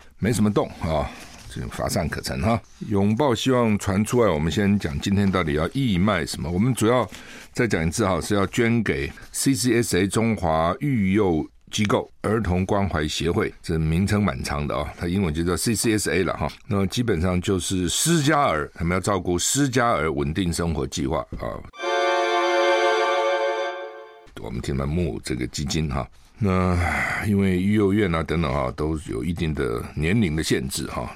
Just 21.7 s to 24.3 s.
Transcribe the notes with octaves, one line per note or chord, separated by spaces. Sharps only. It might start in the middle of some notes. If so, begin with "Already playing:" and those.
F4 F#4 A4 C#5 D6 G6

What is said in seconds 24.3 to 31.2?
我们听他们募这个基金哈。那因为育幼院啊等等啊，都有一定的年龄的限制哈。